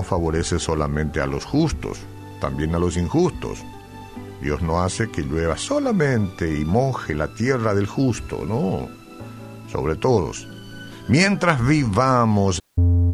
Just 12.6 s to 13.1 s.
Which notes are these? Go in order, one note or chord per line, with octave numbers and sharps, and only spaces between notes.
F2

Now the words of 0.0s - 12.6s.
favorece solamente a los justos, también a los injustos. Dios no hace que llueva solamente y moje la tierra del justo, no, sobre todos. Mientras vivamos